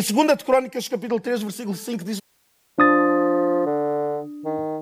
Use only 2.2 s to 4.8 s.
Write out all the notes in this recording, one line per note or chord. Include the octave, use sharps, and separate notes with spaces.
F3 D4 D#6 A6
D3
D#3